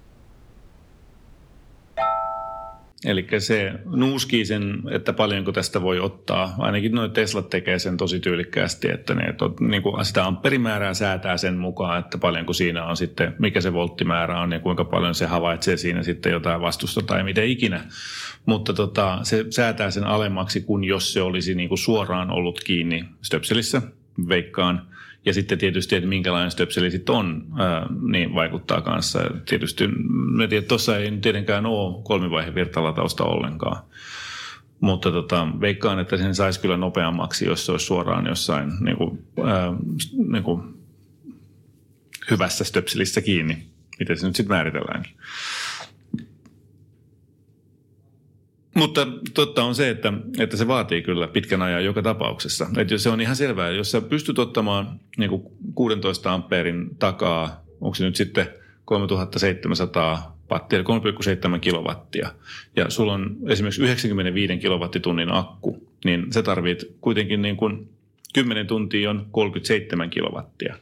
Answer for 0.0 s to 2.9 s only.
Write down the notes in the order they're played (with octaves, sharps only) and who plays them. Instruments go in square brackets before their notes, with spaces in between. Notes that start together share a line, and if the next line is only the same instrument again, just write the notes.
[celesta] E5 G5 A5 E6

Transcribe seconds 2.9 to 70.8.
Eli se nuuskii sen, että paljonko tästä voi ottaa. Ainakin noin Teslat tekee sen tosi tyylikkäästi, että ne to, niin kuin sitä amperimäärää säätää sen mukaan, että paljonko siinä on sitten, mikä se volttimäärä on ja kuinka paljon se havaitsee siinä sitten jotain vastusta tai miten ikinä. Mutta tota, se säätää sen alemmaksi kuin jos se olisi niin kuin suoraan ollut kiinni stöpselissä, veikkaan. Ja sitten tietysti, että minkälainen stöpseli sitten on, ää, niin vaikuttaa kanssa. Tietysti, me tiedän, tuossa ei tietenkään ole kolmivaiheen virtalatausta ollenkaan. Mutta tota, veikkaan, että sen saisi kyllä nopeammaksi, jos se olisi suoraan jossain niin kuin, ää, niin kuin hyvässä stöpselissä kiinni. Miten se nyt sitten määritelläänkin. Mutta totta on se, että, että se vaatii kyllä pitkän ajan joka tapauksessa. Että se on ihan selvää, jos sä pystyt ottamaan niin kuin 16 ampeerin takaa, onko se nyt sitten 3700 wattia, 3,7 kilowattia, ja sulla on esimerkiksi 95 kilowattitunnin akku, niin se tarvit kuitenkin niin kuin 10 tuntia on 37 kilowattia.